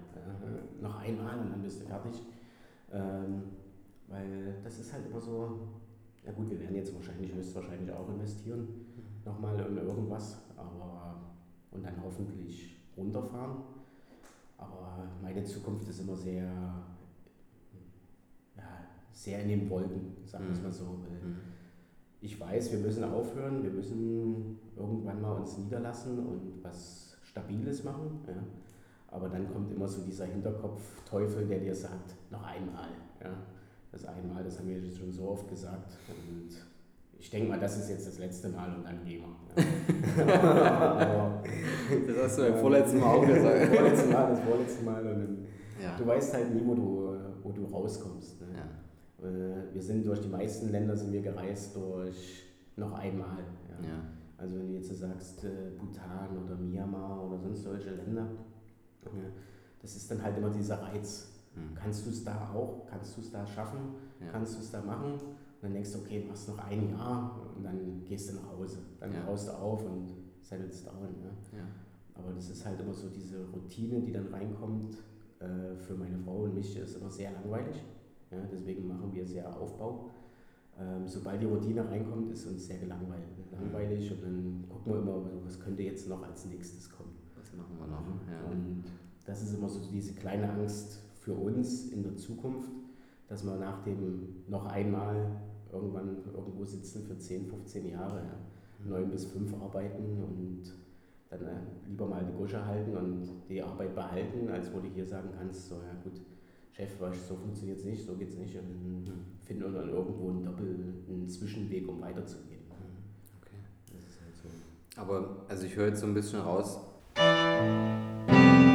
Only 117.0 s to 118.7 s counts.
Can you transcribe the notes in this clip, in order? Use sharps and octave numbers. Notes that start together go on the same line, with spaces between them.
E3 D5
A2
F2 C3 G3 B3 G4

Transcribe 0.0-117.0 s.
Ja, noch einmal und dann bist du fertig. Ähm, weil das ist halt immer so, Ja gut, wir werden jetzt wahrscheinlich höchstwahrscheinlich auch investieren, nochmal in irgendwas, aber und dann hoffentlich runterfahren. Aber meine Zukunft ist immer sehr, ja, sehr in den Wolken, sagen wir es mal so. Mhm. Ich weiß, wir müssen aufhören, wir müssen irgendwann mal uns niederlassen und was Stabiles machen. Ja. Aber dann kommt immer so dieser Hinterkopf-Teufel, der dir sagt, noch einmal. Ja. Das einmal, das haben wir jetzt schon so oft gesagt. Und ich denke mal, das ist jetzt das letzte Mal und dann gehen wir. Ja. das hast du beim vorletzten Mal auch gesagt. Das vorletzte Mal, das vorletzte Mal. Und dann. Du weißt halt nie, wo du, wo du rauskommst. Ne? Ja. Äh, wir sind durch die meisten Länder sind wir gereist durch noch einmal. Ja. ja. Also wenn du jetzt sagst äh, Bhutan oder Myanmar oder sonst solche Länder, das ist dann halt immer dieser Reiz. Mhm. Kannst du es da auch? Kannst du es da schaffen? Kannst du es da machen? Und dann denkst du, okay, machst noch ein Jahr und dann gehst du nach Hause. Dann ja. haust du auf und settelst down. Ja. ja. Aber das ist halt immer so diese Routine, die dann reinkommt. Äh, für meine Frau und mich ist immer sehr langweilig. Ja, deswegen machen wir sehr Aufbau. Ähm, sobald die Routine reinkommt, ist uns sehr gelangweilt, langweilig und dann gucken wir immer, was könnte jetzt noch als nächstes kommen. Was machen wir noch? Ja. Und das ist immer so diese kleine Angst für uns in der Zukunft, dass wir nach dem noch einmal irgendwann irgendwo sitzen für 10, 15 Jahre, ja. 9 bis 5 arbeiten und dann äh, lieber mal die Gusche halten und die Arbeit behalten, als wo du hier sagen kannst, so ja gut, Chef, weißt, so funktioniert es nicht, so geht es nicht und dann finden wir dann irgendwo einen Doppel, einen Zwischenweg, um weiterzugehen. Okay. Das ist halt so. Aber also ich höre jetzt so ein bisschen raus,